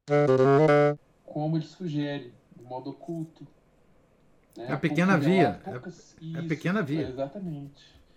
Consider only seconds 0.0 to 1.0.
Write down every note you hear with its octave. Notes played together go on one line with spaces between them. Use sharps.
D3
C3
C3
C#3
D#3
D3